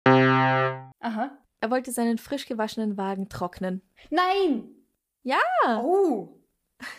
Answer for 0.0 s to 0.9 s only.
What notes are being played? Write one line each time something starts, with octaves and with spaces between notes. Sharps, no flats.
C3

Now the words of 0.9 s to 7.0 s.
Aha. Er wollte seinen frisch gewaschenen Wagen trocknen. Nein! Ja! Oh!